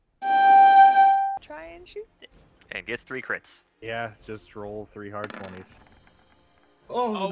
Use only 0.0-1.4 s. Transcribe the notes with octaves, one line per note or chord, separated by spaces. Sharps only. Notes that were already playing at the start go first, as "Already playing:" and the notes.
G5